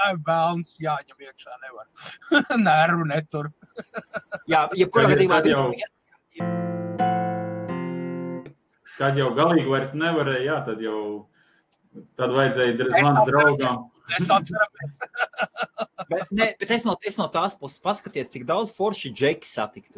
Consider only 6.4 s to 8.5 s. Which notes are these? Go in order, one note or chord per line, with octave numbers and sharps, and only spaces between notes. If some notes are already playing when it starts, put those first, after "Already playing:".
Already playing: A2 F3 F5
A2 F3 F#5
C3 F3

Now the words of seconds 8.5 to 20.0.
Kad jau galīgi vairs nevarēja, jā, tad jau tad vajadzēja man draugam. Es atceros, Bet, ne, bet es, no, es no tās puses paskaties, cik daudz forši džeki satikt,